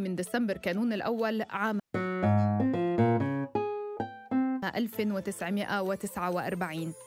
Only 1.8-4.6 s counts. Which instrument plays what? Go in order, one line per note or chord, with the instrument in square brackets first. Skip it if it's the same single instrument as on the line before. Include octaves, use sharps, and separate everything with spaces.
[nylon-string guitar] F#3
G#2
C4
F3
A#2
C#3
G#4
G5
C4